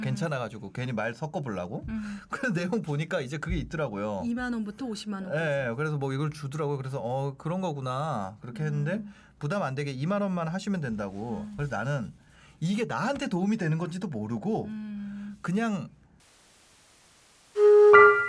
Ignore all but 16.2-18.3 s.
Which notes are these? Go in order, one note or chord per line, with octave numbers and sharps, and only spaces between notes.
G#4
D6 F6 B6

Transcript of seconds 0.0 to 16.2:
괜찮아가지고 괜히 말 섞어보려고 음. 그 내용 보니까 이제 그게 있더라고요. 2만 원부터 50만 원. 예, 예, 그래서 뭐 이걸 주더라고요. 그래서 어 그런 거구나 그렇게 했는데 음. 부담 안 되게 2만 원만 하시면 된다고. 그래서 나는 이게 나한테 도움이 되는 건지도 모르고 음, 그냥